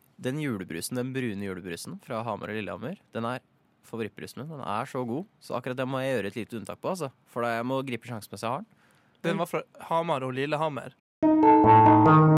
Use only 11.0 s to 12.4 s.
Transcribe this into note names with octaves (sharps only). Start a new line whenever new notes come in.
D#4
A4
A2
D#4
D#3